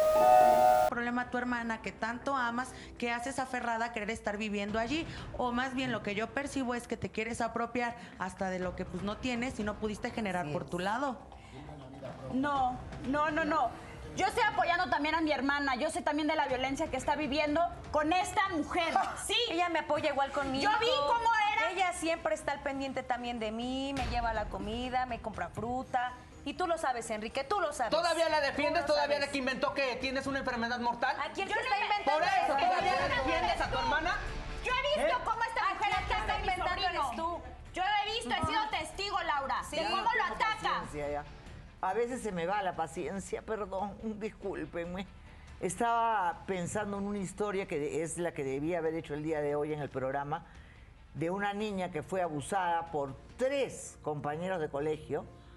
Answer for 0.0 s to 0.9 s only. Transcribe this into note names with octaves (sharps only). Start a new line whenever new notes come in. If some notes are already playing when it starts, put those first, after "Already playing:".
Already playing: D#5
A5
F#5
F5
F#5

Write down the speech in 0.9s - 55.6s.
problema a tu hermana que tanto amas, que haces aferrada a querer estar viviendo allí, o más bien lo que yo percibo es que te quieres apropiar hasta de lo que pues no tienes y no pudiste generar por tu lado. No, no, no, no. Yo estoy apoyando también a mi hermana. Yo sé también de la violencia que está viviendo con esta mujer. Sí. Ella me apoya igual conmigo. Yo vi cómo era. Ella siempre está al pendiente también de mí, me lleva la comida, me compra fruta. Y tú lo sabes, Enrique, tú lo sabes. ¿Todavía la defiendes? ¿Todavía sabes. la que inventó que tienes una enfermedad mortal? ¿A quién Yo te no está inventando Por eso? ¿todavía la defiendes a tu hermana? Yo he visto ¿Eh? cómo esta ¿A mujer ataca está a mi inventando sobrino. eres tú? Yo he visto, he sido testigo, Laura, de cómo lo ataca. A veces se me va la paciencia, perdón, discúlpenme. Estaba pensando en una historia que es la que debía haber hecho el día de hoy en el programa, de una niña que fue abusada por tres compañeros de colegio,